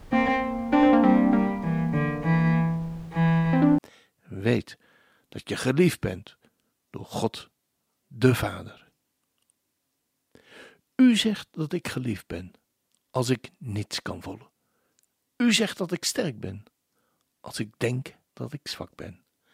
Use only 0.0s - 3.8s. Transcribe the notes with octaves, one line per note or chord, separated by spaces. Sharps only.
A#3 C4
C4 D4
C4
A#3
G3 C4
G3 A#3
E3
D3
E3
E3
C4
D4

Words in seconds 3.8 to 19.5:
weet dat je geliefd bent door God de Vader. U zegt dat ik geliefd ben als ik niets kan voelen. U zegt dat ik sterk ben als ik denk dat ik zwak ben.